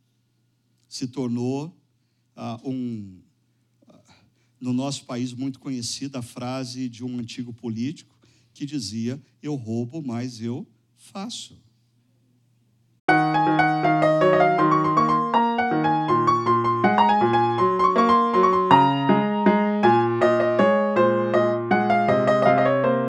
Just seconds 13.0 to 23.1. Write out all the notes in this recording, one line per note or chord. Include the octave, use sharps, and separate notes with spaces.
D#3 F#5
G#5
D#3
F#5
D#3 F5
D#5
F#3 C#5
D#5
F5
D#3 C6
C#6
C6
A#3 C#6
C6
A#3 A#5
F#5
D#3
G#5
A#2 C6
C#6
A#2 C6
C6
G#3 F#5
A#5
G#5
A#2
G#5
F#3 C6
C6
C#6
A#3 C#6
C6
F#3 C6
C#6
C6
C#3 A#5
G#3
G#3
A#2 G#5
A#2 D#5
D#5
G#3 C#5
A#2 C5
A#2 D#5
G#3 F#5
F5
C3 D#5
D#5
D#5
C3 F5
D#5
C#5
A#3 C5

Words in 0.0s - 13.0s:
Se tornou uh, um, uh, no nosso país, muito conhecida a frase de um antigo político que dizia: Eu roubo, mas eu faço.